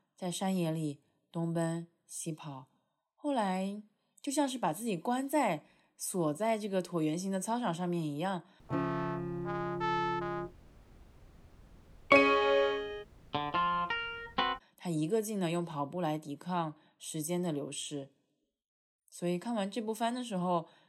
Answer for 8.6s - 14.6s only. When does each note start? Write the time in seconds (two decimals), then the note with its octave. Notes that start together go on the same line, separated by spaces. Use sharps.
8.70 C#3 F3 A3
9.46 G#3
9.81 A4
10.21 G#3
12.12 C#4 G#4 D#5 C#6 D#7
13.35 D3
13.54 F3 F4
13.90 A#4
14.38 C4 F#4 B4